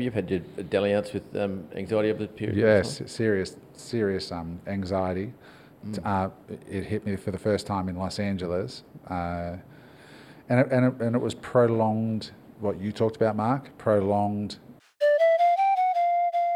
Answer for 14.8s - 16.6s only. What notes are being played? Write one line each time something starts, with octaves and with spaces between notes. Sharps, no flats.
D5
E5
F5
G5
F#5
F5
F5